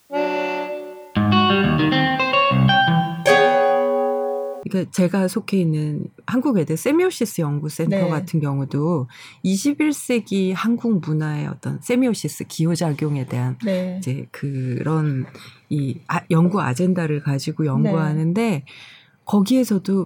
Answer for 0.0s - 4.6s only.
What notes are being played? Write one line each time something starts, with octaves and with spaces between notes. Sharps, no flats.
F#3 D4
G#2
F#4
G3
D#2
D#3
C4
C5
C#5
C2
G5
E3
B3 G#4 C#5 G5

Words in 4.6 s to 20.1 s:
그러니까 제가 속해 있는 한국외대 세미오시스 연구센터 네. 같은 경우도 21세기 한국 문화의 어떤 세미오시스 기호작용에 대한 이제 그런 이 아, 연구 아젠다를 가지고 연구하는데 거기에서도